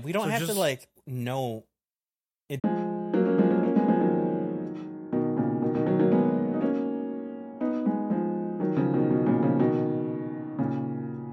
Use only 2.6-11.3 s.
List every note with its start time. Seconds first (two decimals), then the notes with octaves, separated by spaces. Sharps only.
2.64 F3 G#3
3.14 F#3 A#3
3.25 A#3 C#4
3.38 F3 G#3
3.51 F#3 A#3
3.63 A#3 C#4
3.76 G#3 B3
3.88 F3 G#3
4.01 D#3 F#3
5.12 B2 D#3
5.37 A#2 C#3
5.62 B2 D#3
5.75 B2 D#3
5.86 D#3 F#3
6.00 F#3 A#3
6.12 G#3 B3
6.54 D#4
6.61 A#3 C#4
7.61 B3 D#4
7.85 G#3 B3
8.10 F3 G#3
8.60 D#3 F#3
8.77 C#3 F3
8.94 B2 D#3
9.11 B2
9.26 A#2 C#3
9.43 C#3 F3
9.60 B2 D#3
10.59 A#2 C#3